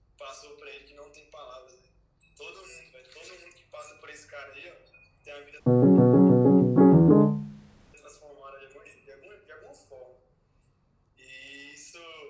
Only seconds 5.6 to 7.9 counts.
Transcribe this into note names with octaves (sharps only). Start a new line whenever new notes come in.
B2
F#3 C#4 G#4
B2
F#3 C#4 G#4
B2
F#3 C#4 G#4
B2
F#3 C#4 G#4
E2
D3 G#3